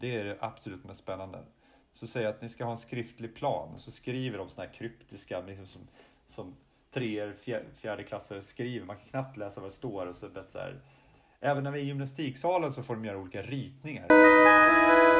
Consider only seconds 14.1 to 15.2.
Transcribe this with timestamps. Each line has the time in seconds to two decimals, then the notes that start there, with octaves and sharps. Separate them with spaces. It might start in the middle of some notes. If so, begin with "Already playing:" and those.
Already playing: D#4 B4
14.24 D#5
14.45 G#5
14.67 E4
14.88 B4